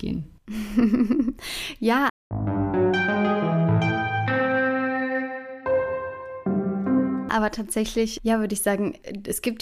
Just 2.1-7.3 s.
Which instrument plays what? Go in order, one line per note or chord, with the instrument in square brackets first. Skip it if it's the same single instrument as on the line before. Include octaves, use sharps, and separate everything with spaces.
[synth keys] G#1
G2
F#3
G5
G#3
G#4
E3
A2
G5
[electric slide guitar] C4
[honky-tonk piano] C5
G3
C4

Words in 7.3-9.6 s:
aber tatsächlich, ja, würde ich sagen, es gibt